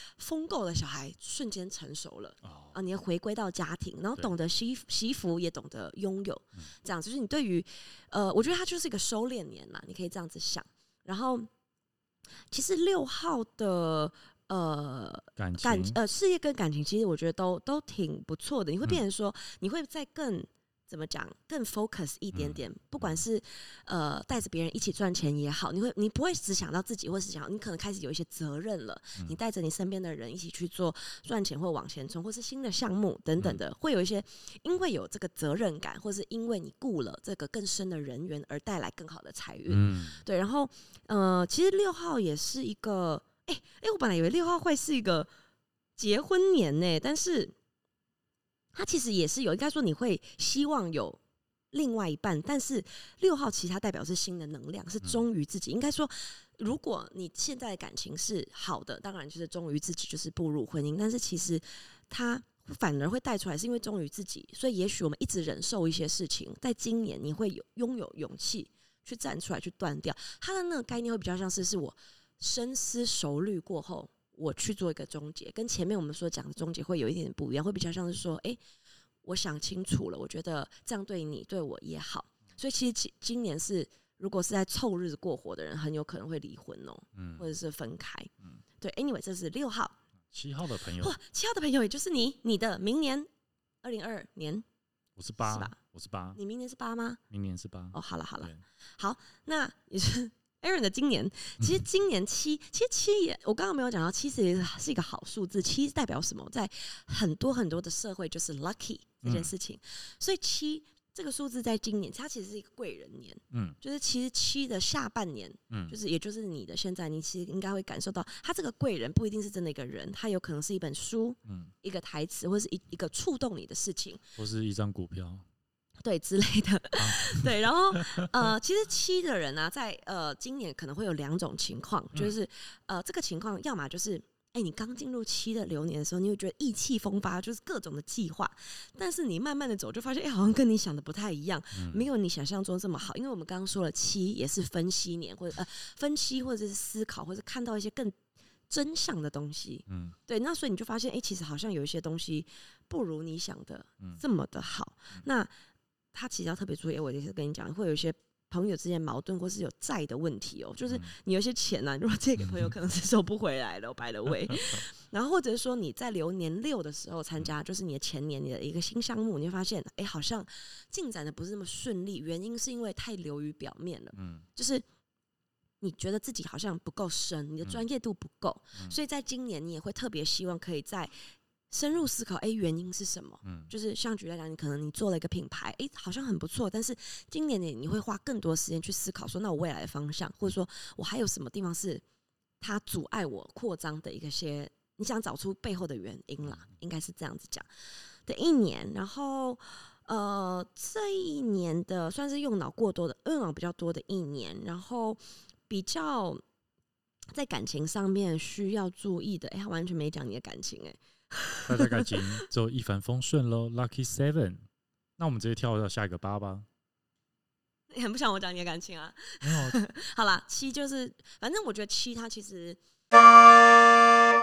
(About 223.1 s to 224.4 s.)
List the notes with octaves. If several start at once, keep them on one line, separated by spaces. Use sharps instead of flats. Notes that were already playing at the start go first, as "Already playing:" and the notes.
A#3 D5